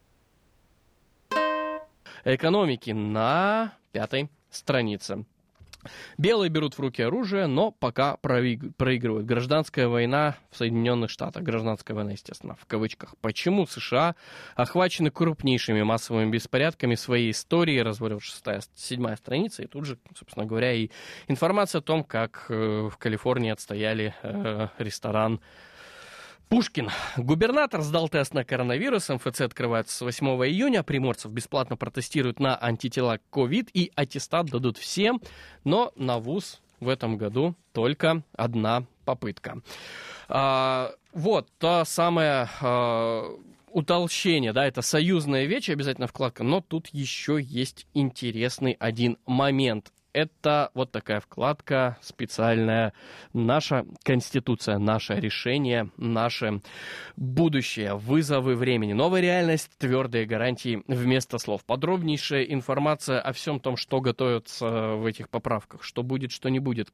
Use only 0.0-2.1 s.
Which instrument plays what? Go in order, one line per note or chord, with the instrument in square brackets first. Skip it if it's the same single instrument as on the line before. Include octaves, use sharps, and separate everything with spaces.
[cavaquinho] D#4 C5